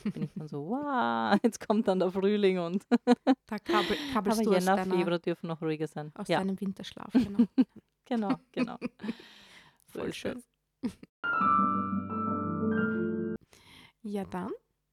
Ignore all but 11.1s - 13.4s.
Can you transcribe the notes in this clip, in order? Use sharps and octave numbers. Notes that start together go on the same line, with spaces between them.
F6
E6
G2 D6
G2
G2
G2
A3 E6
G2
E3
A3
G6
G2 F6
F3
F3